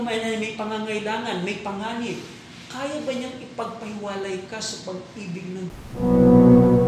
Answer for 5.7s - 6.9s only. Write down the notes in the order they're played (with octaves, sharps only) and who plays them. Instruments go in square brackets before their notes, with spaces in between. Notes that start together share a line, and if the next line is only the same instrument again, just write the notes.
[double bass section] C2 B2 F#3 B3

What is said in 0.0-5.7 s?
man ay may pangangailangan, may panganib, kaya ba niyang ipagpahiwalay ka sa pag-ibig ng